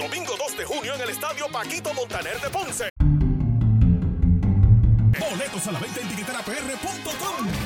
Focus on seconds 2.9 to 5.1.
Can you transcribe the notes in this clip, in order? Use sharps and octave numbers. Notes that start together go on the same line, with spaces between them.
D3
C3
A#2
A2
F2
E2
F2
G2
A2
A2
A2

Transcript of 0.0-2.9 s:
Domingo 2 de junio en el estadio Paquito Montaner de Ponce.